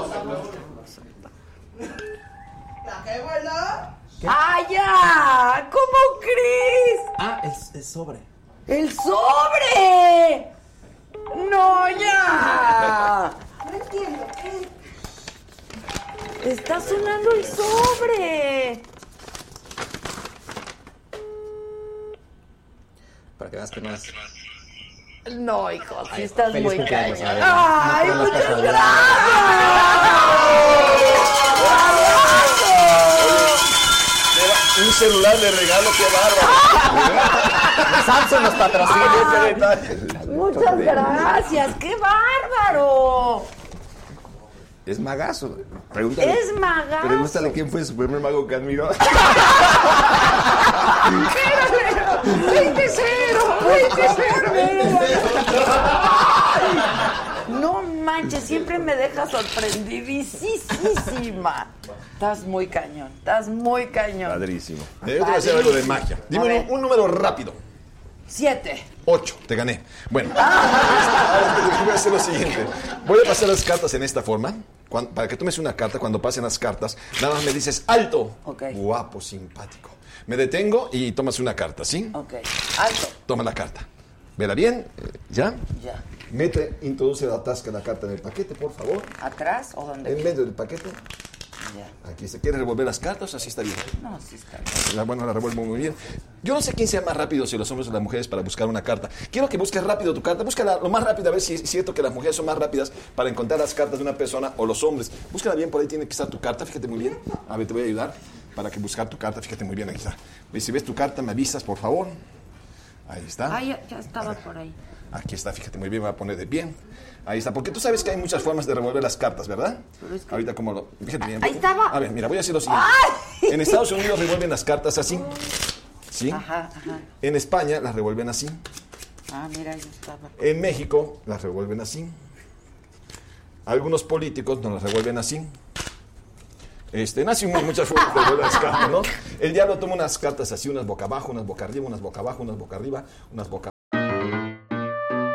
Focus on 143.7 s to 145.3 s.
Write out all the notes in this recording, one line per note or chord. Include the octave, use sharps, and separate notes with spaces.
A#2 D#5
G2
G#2
A2
A#2 D5
B2